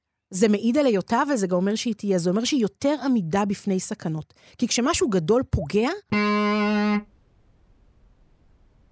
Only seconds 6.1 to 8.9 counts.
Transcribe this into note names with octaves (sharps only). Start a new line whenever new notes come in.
G#3